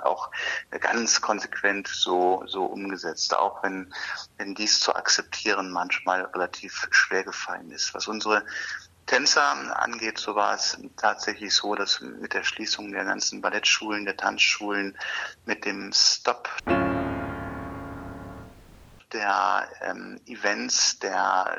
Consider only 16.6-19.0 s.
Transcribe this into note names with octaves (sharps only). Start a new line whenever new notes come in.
D1 G#1 F#2 C#4 F4 E7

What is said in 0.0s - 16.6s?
auch ganz konsequent so, so umgesetzt, auch wenn, wenn dies zu akzeptieren manchmal relativ schwer gefallen ist. Was unsere Tänzer angeht, so war es tatsächlich so, dass mit der Schließung der ganzen Ballettschulen, der Tanzschulen, mit dem Stop